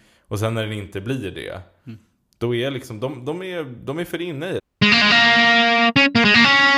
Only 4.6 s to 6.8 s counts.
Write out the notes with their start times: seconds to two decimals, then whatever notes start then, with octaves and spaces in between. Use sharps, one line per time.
4.82 G#3
4.92 A#3
5.01 G#3
5.11 A#3
5.96 C#4
6.15 A#3
6.25 G#3
6.34 A#3
6.44 C#4